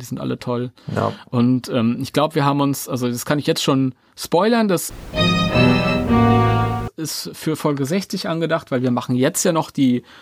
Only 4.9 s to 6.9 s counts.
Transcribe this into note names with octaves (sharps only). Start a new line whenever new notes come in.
G#1 F3 D#5 D#6
E2 B2 F#3 G3 D#5 E6
A1 A#3 F#4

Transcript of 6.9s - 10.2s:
ist für Folge 60 angedacht, weil wir machen jetzt ja noch die